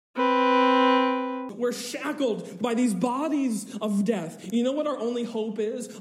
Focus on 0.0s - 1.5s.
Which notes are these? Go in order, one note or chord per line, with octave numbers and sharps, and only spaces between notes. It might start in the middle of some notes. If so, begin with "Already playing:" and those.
C4 B4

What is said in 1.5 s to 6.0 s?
We're shackled by these bodies of death. You know what our only hope is?